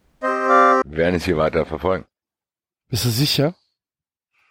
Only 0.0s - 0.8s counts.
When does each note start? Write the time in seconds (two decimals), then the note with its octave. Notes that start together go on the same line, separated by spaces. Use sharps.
0.23 C4 G4 C5 D#5
0.49 D5 F5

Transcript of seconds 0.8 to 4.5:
Wir werden es hier weiter verfolgen. Bist du sicher?